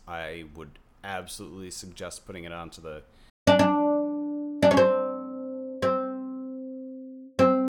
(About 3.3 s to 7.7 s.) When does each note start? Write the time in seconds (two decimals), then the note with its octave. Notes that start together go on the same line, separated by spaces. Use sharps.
3.47 D4
3.59 D4
4.63 D4
4.71 C#4
4.77 C4
5.82 C4
7.39 C4